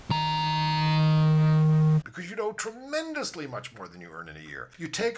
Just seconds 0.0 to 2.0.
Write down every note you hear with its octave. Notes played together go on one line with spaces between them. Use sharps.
D#3 A#5